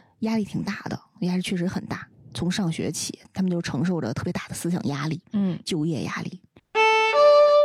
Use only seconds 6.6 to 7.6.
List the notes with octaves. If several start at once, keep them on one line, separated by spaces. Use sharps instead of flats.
A4
D5